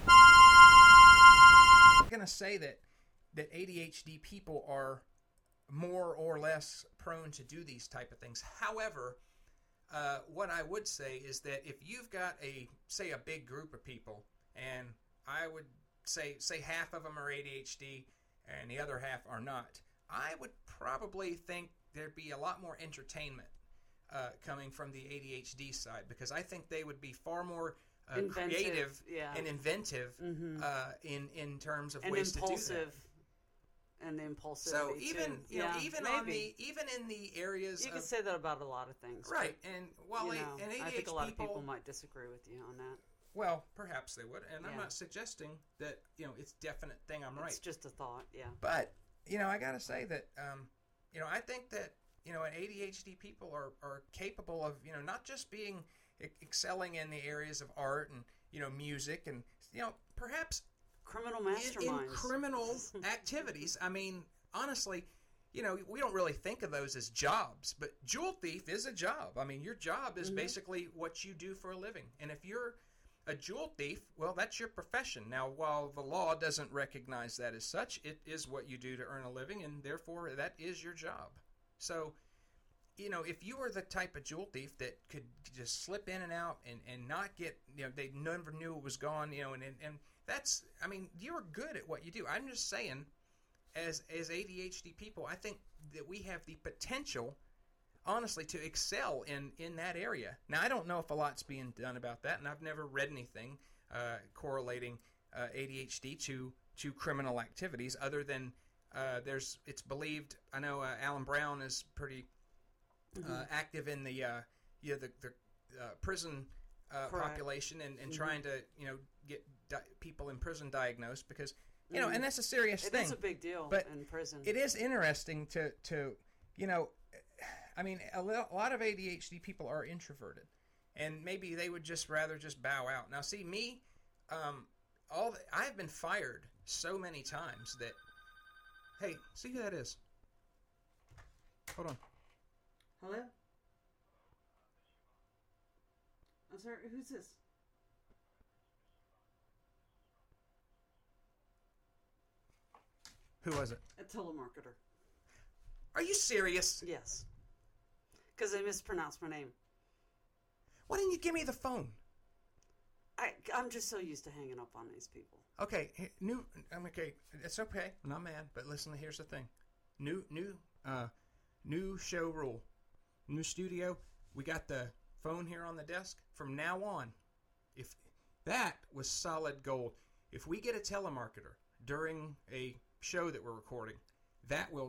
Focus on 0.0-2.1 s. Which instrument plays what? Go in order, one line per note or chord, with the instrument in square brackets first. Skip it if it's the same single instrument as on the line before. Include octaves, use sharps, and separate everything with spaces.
[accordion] C6 F6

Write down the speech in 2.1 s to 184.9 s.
going to say that that ADHD people are more or less prone to do these type of things. However, uh, what I would say is that if you've got a say a big group of people, and I would say say half of them are ADHD and the other half are not, I would probably think there'd be a lot more entertainment uh, coming from the ADHD side because I think they would be far more uh, creative yeah. and inventive uh, in in terms of and ways to do that. And the impulsivity. So too. even you yeah, know even on maybe. the even in the areas you of could say that about a lot of things, right and well, you know, and ADHD I think a lot people, of people might disagree with you on that. well perhaps they would and I'm not suggesting that you know it's definite thing I'm right It's just a thought, yeah. But you know, I gotta say that um, you know I think that you know, an ADHD people are are capable of you know not just being excelling in the areas of art and you know music and you know perhaps Criminal masterminds. in criminal activities. I mean, honestly. You know, we don't really think of those as jobs, but jewel thief is a job. I mean, your job is mm-hmm. basically what you do for a living. And if you're a jewel thief, well, that's your profession. Now, while the law doesn't recognize that as such, it is what you do to earn a living, and therefore that is your job. So, you know, if you were the type of jewel thief that could just slip in and out and, and not get, you know, they never knew it was gone, you know, and, and, and that's, I mean, you're good at what you do. I'm just saying, as, as ADHD people, I think that we have the potential honestly to excel in in that area. Now I don't know if a lot's being done about that, and I've never read anything uh, correlating uh, ADHD to to criminal activities other than uh, there's it's believed. I know uh, Alan Brown is pretty uh, active in the uh, you know, the the uh, prison. Uh, population and, and trying to you know get di- people in prison diagnosed because you know and that's a serious It thing. is a big deal but in prison. it is interesting to to you know i mean a lo- a lot of adhd people are introverted and maybe they would just rather just bow out. Now see me um all the, i've been fired so many times that hey see who that is? Hold on Hello? I'm sorry, who's this? who was it A telemarketer. are you serious Yes. Because they mispronounced my name. why didn't you give me the phone I, I'm just so used to hanging up on these people. Okay, new. I'm okay. It's okay. I'm not mad. But listen, here's the thing. New, new, uh, new show rule. New studio. We got the phone here on the desk. From now on, if that was solid gold, if we get a telemarketer during a show that we're recording, that will